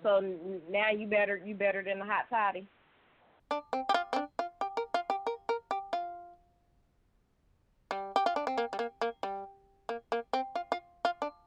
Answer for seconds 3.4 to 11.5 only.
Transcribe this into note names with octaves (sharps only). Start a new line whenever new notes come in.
D4
C4
G4
F4
C4
D4
F4
G4
A#4
F4
G4
A#4
A#4
G4
F4
G3
G4
F4
D4
C4
A#3
G3
A#3
A#3
G3
A#3
A#3
C4
F4
F4
F4
D4